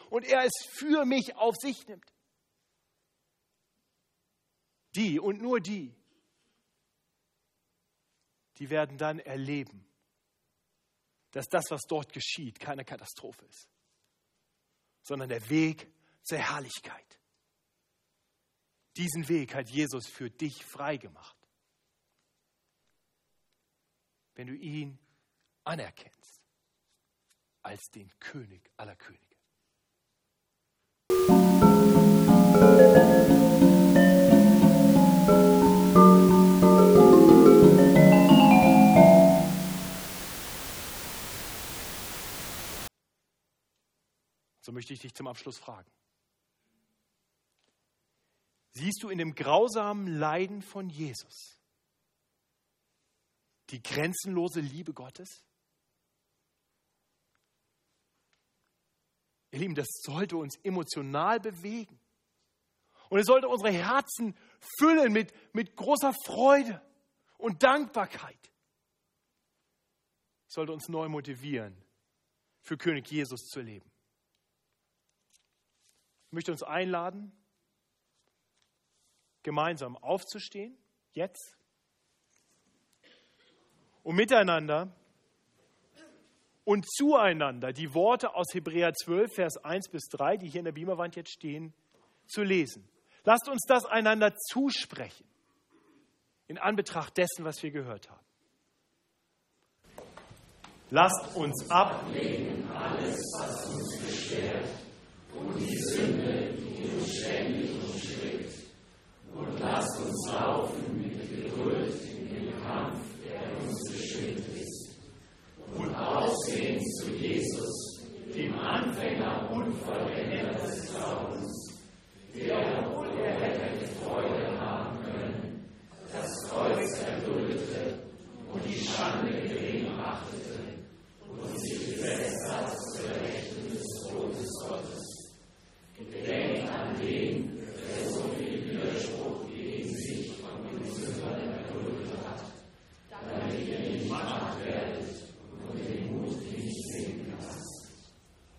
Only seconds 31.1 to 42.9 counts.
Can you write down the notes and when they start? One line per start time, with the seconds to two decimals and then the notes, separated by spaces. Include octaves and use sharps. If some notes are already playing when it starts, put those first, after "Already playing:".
Already playing: F#4
31.29 F#3 A3 C#4
31.62 E3 G#3 C#4 G#4
31.95 E3 G#3 C#4
32.28 F#3 A3 C4
32.55 G#4
32.62 F#3 A3 C4 A4
32.79 C5
32.95 E3 A3 C#4 C5
33.28 E3 A3 C#4
33.61 F#3 C#4
33.95 F#3 C#4 C#5
34.28 E3 G#3 C#4
34.62 E3 G#3 C#4
34.96 F#3 C4
35.28 F#3 C4 G#4
35.62 F#3 C#4
35.95 F#3 C#4 F#4
36.29 F#3 C#4
36.62 F#3 C#4 F#4
36.78 G#4
36.95 E3 A3 C4 F#4
37.13 E4
37.29 E3 A3 C4 F#4
37.46 G#4
37.63 D#3 F#3 C#4
37.79 C#5
37.95 D#3 F#3 C#4 D#5
38.12 G#5
38.29 E3 G#3 C4 A5
38.40 G#5
38.51 F#5
38.63 E3 G#3 C4 F#5
38.95 D#3 F#3 C#4 E5